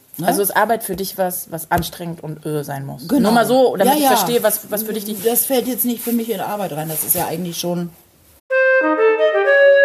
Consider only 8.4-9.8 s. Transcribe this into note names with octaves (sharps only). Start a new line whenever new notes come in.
C5
D#4
A4
D#5
G4
C#5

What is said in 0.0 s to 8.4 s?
ne? Also ist Arbeit für dich was, was anstrengend und öh sein muss? Genau. Nur mal so, damit Ja, ich ja. verstehe, was, was für dich die... Das fällt jetzt nicht für mich in Arbeit rein. Das ist ja eigentlich schon.